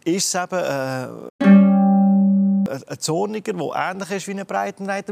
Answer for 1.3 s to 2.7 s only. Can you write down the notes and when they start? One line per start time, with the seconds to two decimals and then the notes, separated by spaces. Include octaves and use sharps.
1.41 G3 C#4